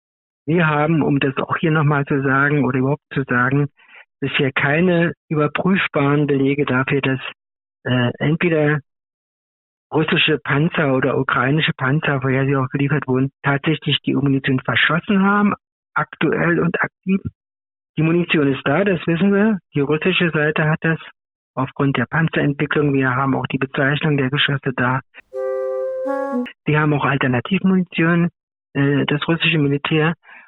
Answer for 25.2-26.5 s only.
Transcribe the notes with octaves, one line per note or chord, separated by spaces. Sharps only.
G4 C5
C#4
B3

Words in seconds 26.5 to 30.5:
Sie haben auch Alternativmunition, äh, das russische Militär.